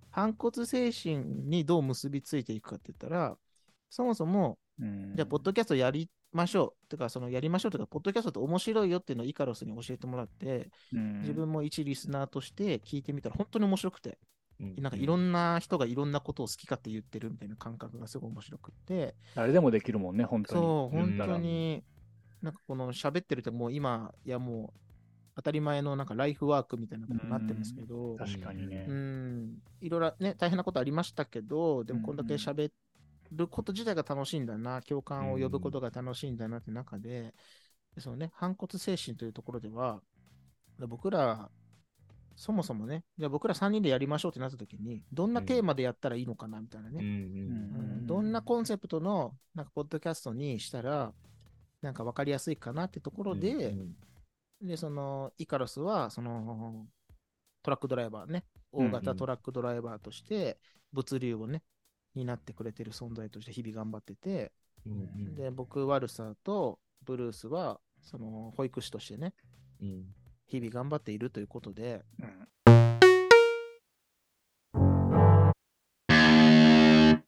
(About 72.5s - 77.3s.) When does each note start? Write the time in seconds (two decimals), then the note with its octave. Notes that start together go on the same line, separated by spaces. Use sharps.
72.67 A#2
73.02 F#4
73.31 A#4
74.76 F#1
75.14 G2 D3 E3
76.10 D#2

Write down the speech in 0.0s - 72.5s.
反骨精神にどう結びついていくかって言ったら、そもそも、うん。じゃあ、ポッドキャストやりましょう。てか、その、やりましょうとか、ポッドキャストって面白いよっていうのをイカロスに教えてもらって、うん自分も一リスナーとして聞いてみたら本当に面白くて、うんなんかいろんな人がいろんなことを好き勝手言ってるみたいな感覚がすごい面白くって、誰でもできるもんね、本当に。そう、うん本当に、なんかこの喋ってるともう今、いやもう、当たり前のなんかライフワークみたいなことになってますけど、確かにね。う。ん、いろいろね、大変なことありましたけど、でもこんだけ喋ること自体が楽しいんだな、共感を呼ぶことが楽しいんだなって中で、そのね、反骨精神というところでは、僕ら、そもそもね、じゃあ僕ら3人でやりましょうってなった時に、どんなテーマでやったらいいのかなみたいなね。うん。うん。うん。どんなコンセプトの、なんか、ポッドキャストにしたら、なんか分かりやすいかなってところで、うん。で、その、イカロスは、その、トラックドライバーね、大型トラックドライバーとして、物流をね、担ってくれてる存在として日々頑張ってて、うんうん。で、僕、ワルサーとブルースは、その、保育士としてね、うん日々頑張っているということで、うん。